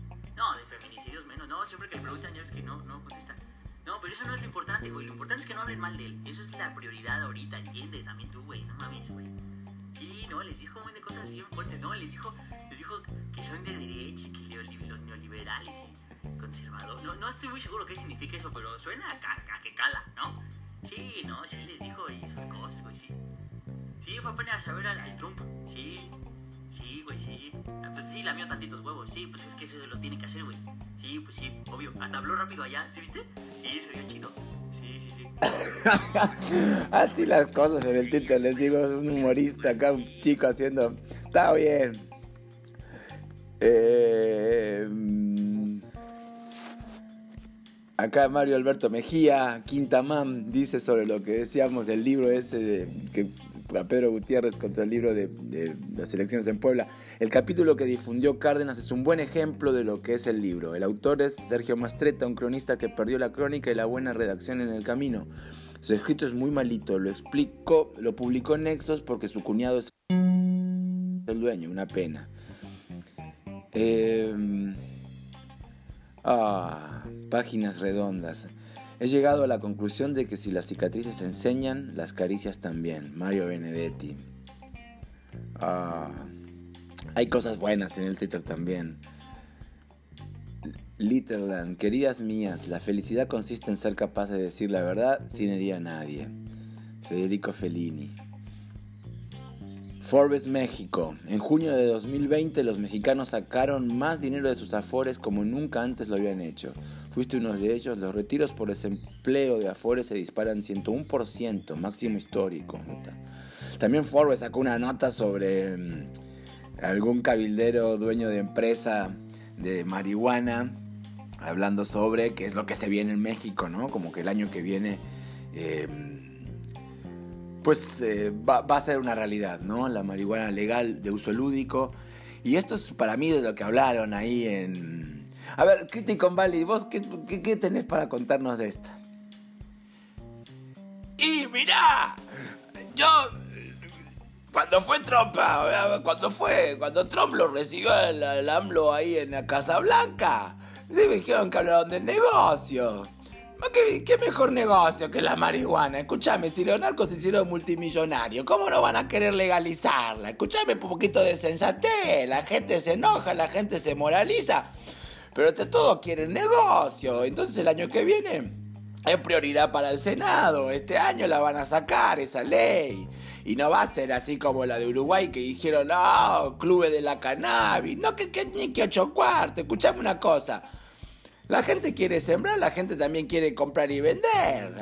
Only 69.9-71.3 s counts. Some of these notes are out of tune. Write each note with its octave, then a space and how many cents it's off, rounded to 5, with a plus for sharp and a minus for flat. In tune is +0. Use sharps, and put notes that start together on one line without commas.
F#3 -20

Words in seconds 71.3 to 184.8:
el dueño, una pena. Em, ah, páginas redondas. He llegado a la conclusión de que si las cicatrices enseñan, las caricias también. Mario Benedetti. Ah, hay cosas buenas en el Twitter también. Litterland, queridas mías, la felicidad consiste en ser capaz de decir la verdad sin herir a nadie. Federico Fellini. Forbes México. En junio de 2020 los mexicanos sacaron más dinero de sus afores como nunca antes lo habían hecho. Fuiste uno de ellos. Los retiros por desempleo de afores se disparan 101%, máximo histórico. También Forbes sacó una nota sobre mm, algún cabildero dueño de empresa de marihuana hablando sobre qué es lo que se viene en México, ¿no? Como que el año que viene... Eh, pues eh, va, a ser una realidad, ¿no? La marihuana legal de uso lúdico. Y esto es para mí de lo que hablaron ahí en... A ver, Critical Valley, ¿vos qué, tenés para contarnos de esta? Y mirá, yo cuando fue Trump, cuando fue, cuando Trump lo recibió el, AMLO ahí en la Casa Blanca, se me dijeron que hablaron de negocio. ¿Qué, mejor negocio que la marihuana? Escúchame, si los narcos se hicieron multimillonarios, ¿cómo no van a querer legalizarla? Escúchame un poquito de sensatez, la gente se enoja, la gente se moraliza, pero todos quieren negocio. Entonces el año que viene es prioridad para el Senado, este año la van a sacar esa ley. Y no va a ser así como la de Uruguay que dijeron, no, clubes de la cannabis, no, que, que ni que ocho cuartos. Escuchame una cosa. La gente quiere sembrar, la gente también quiere comprar y vender.